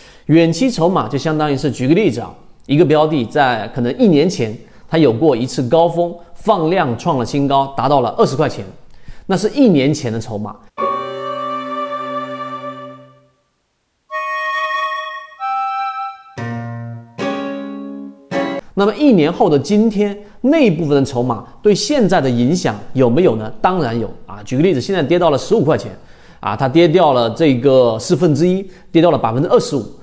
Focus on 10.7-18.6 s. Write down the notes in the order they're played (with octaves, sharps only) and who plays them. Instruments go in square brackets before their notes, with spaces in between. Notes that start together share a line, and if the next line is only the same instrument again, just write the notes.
[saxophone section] C3 D5 [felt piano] G4 C#5 C#6
[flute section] D#5 C#6
G5 E6
[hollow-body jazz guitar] A#2
G#3 C#4 G4 C#5
F3 G3 C#4 E4 G#4 C#5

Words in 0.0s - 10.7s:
远期筹码就相当于是举个例子啊，一个标的在可能一年前它有过一次高峰，放量创了新高，达到了二十块钱，那是一年前的筹码。